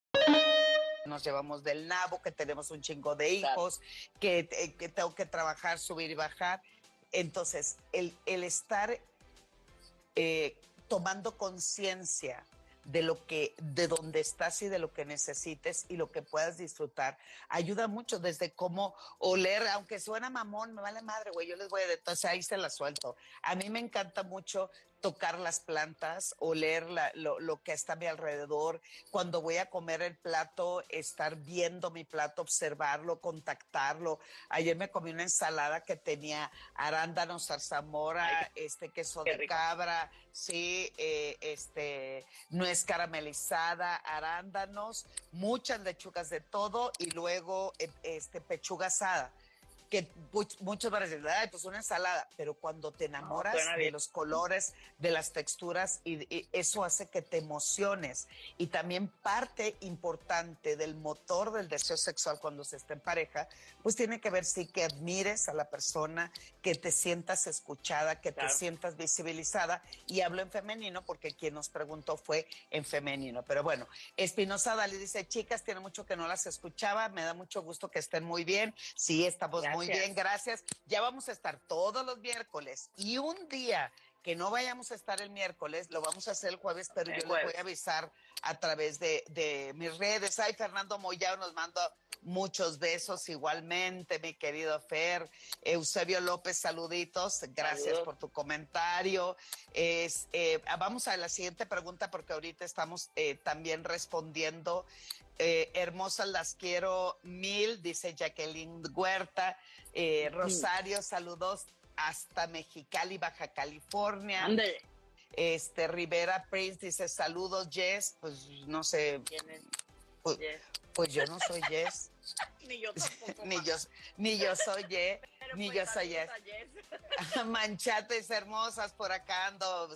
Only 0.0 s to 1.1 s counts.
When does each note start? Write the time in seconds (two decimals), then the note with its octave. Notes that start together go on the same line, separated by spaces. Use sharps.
0.15 C#5
0.21 D#5
0.27 D4
0.33 D#5